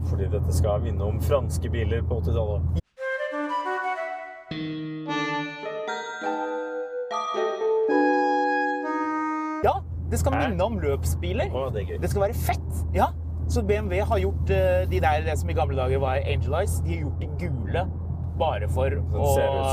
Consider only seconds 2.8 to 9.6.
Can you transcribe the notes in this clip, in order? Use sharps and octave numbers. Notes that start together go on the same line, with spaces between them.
C5
D5
D4
B5
F#4
F#5
E5
D#3
D3 D4
A4 D#5
A#4 F#5 F6 G6
D#4 B4 G5 A5
E5 F5 A5 D6 D#6
F#4 G4 A4 D#5
A4
D4 F#4 B4 G#5
D#4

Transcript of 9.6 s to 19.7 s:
Ja, det skal Hæ? minne om løpsbiler. Å, det. Det skal være fett. Ja. Så BMW har gjort eh, de der det som i gamle dager var Angel Eyes, de har gjort de gule bare for å